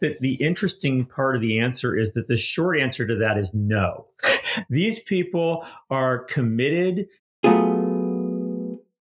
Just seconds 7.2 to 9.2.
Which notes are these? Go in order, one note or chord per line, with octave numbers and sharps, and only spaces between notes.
F#3 A3 B3 F4 G#4